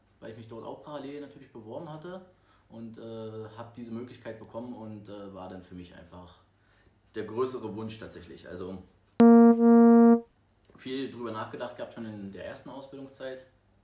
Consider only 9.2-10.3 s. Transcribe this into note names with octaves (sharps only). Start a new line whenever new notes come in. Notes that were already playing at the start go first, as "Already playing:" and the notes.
Already playing: A#3
A#3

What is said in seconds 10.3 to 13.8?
viel drüber nachgedacht gehabt schon in der ersten Ausbildungszeit,